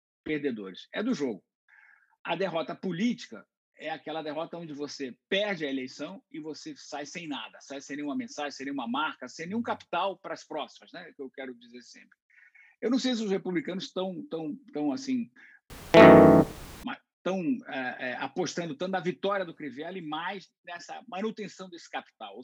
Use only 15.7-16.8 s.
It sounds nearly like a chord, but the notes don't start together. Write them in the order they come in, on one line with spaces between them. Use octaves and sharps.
E3 A3 F#2 D#3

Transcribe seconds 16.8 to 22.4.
estão é, é, apostando tanto na vitória do Crivella mais nessa manutenção desse capital, ou